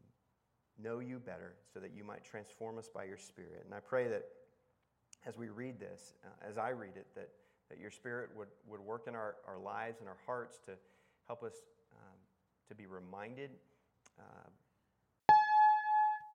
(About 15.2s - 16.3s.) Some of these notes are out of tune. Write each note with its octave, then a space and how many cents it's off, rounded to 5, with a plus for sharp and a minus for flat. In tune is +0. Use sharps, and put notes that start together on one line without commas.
G#5 +40